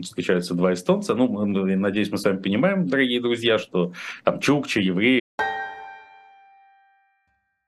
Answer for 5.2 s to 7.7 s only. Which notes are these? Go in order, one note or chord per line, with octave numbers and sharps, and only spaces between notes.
A4 G5 G6 A#6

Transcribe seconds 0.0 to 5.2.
встречаются два эстонца. Ну, надеюсь, мы с вами понимаем, дорогие друзья, что там чукча, еврей